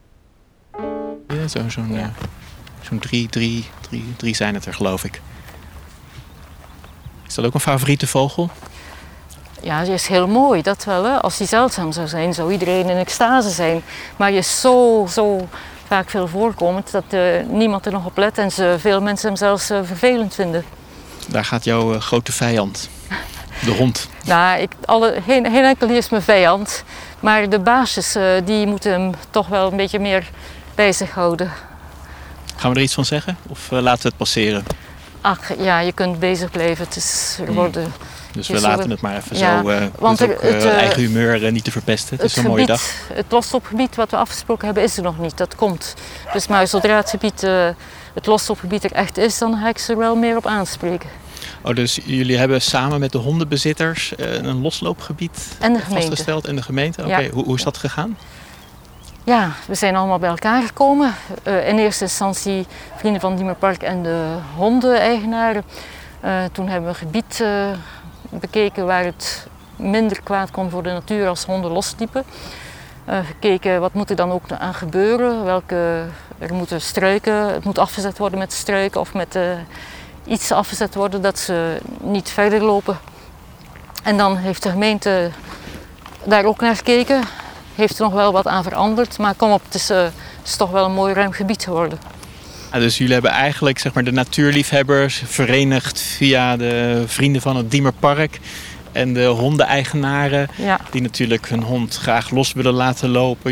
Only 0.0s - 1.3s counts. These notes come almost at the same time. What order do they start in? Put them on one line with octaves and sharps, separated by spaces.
G#4 A3 D4